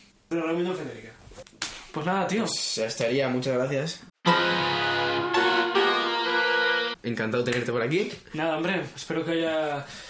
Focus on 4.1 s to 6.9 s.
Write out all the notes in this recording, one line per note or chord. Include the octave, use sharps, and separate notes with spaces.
F3 C4 D#4 F4 G#4 B4 B5 E7
G#2 C#3
A#3 B3 F#4 C#5 A5
F3 G#3 A#3 B3 G4
F3 B4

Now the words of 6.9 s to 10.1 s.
Encantado de tenerte por aquí. Nada, hombre, espero que haya...